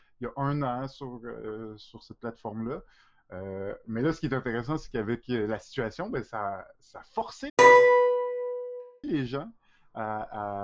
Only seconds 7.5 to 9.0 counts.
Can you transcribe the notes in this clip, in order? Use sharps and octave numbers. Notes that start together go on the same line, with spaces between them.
B4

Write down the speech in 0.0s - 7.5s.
il y a un an sur sur cette plateforme là. Mais là, ce qui est intéressant, c'est qu'avec la situation, ben, ça, ça a forcé